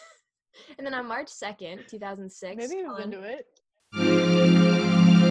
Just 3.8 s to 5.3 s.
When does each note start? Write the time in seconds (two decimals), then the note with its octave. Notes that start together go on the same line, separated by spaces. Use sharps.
3.91 G#2 F3 C4 D6 F6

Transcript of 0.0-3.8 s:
and then on March 2nd, 2006, Maybe he was Cullen- into it.